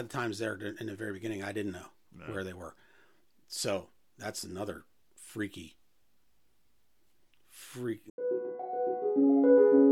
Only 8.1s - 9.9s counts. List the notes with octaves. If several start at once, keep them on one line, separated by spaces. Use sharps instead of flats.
B4
F#4
F#4
F#5
B4
F#4
G#4
C#4
F5
B4
G#4
C#4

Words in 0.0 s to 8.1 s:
of times there in the very beginning i didn't know No. where they were so that's another freaky freak